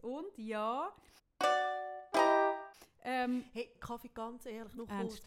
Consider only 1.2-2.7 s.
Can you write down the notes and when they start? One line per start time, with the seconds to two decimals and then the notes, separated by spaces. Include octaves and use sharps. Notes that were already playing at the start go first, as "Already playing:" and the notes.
1.41 F#4 D5
2.14 E4 G4 D#5 A#5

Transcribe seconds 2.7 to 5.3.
ähm, hey, Kaffee, ganz ehrlich, noch kurz, Ernst?